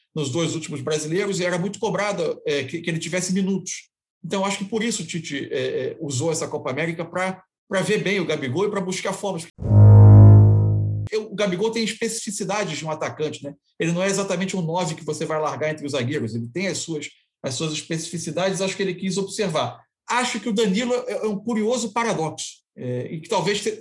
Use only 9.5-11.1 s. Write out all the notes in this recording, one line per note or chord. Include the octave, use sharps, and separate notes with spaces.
G#1